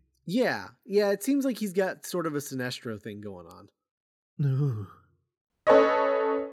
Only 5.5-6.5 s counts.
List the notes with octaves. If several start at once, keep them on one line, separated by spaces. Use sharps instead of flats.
C#4 A4 B4 C#5 D#5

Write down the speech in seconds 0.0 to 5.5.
Yeah, yeah. It seems like he's got sort of a Sinestro thing going on, Ooh.